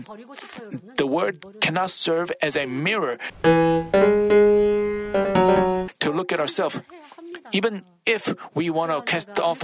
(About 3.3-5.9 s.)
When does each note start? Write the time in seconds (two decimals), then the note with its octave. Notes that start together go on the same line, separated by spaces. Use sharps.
3.44 E3
3.94 G3
4.01 G#3
4.30 G#3
5.14 G3
5.25 G3
5.35 F#3
5.48 G3
5.56 F#3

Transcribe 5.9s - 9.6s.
to look at ourselves. Even if we want to cast off